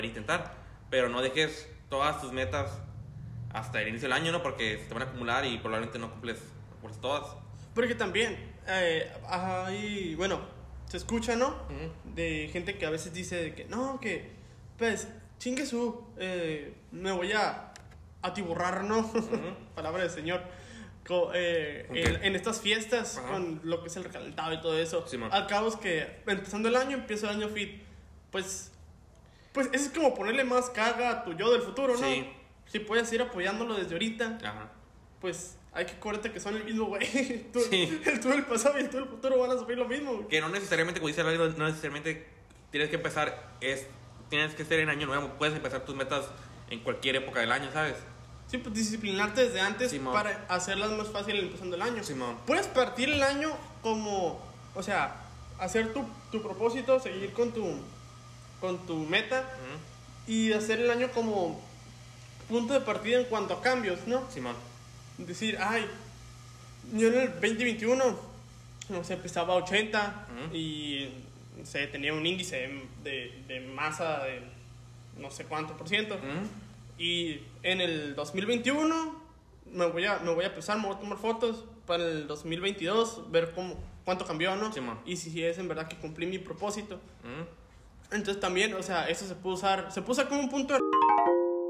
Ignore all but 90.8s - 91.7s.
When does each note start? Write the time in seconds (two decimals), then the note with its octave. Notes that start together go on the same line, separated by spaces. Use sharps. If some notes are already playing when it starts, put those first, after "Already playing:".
Already playing: D#4 G4 A#4 D#6
90.93 C6
91.02 A#5
91.09 G#5
91.18 F5
91.26 F4 C5